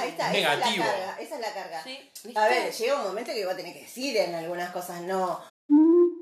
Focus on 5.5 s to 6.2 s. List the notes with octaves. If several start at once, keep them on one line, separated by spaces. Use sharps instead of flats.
D4
D#4
E4
F4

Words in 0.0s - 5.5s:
Ahí está, es esa es la carga. Esa es la carga. Sí, ¿viste? A ver, llega un momento que vos tenés que decir en algunas cosas no.